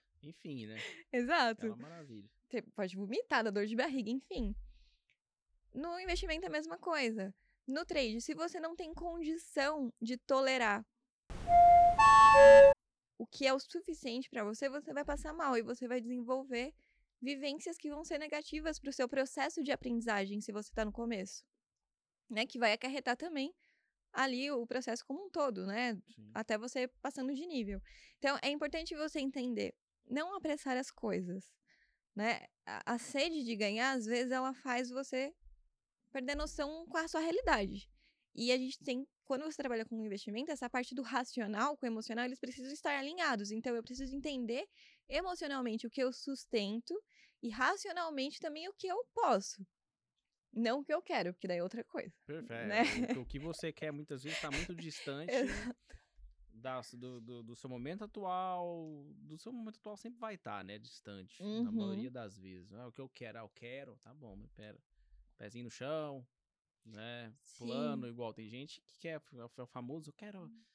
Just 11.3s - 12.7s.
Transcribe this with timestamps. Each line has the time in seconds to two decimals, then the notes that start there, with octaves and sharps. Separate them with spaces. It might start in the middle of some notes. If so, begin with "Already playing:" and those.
11.48 F5
11.99 A5 C#6
12.34 C#5